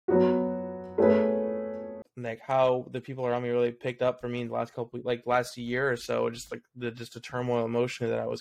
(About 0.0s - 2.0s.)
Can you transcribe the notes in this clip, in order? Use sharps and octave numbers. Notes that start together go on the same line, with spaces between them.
F#3 B3 F#4
A3 C#4 G#4 B4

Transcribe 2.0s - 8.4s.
like how the people around me really picked up for me in the last couple like last year or so just like the just the turmoil emotionally that I was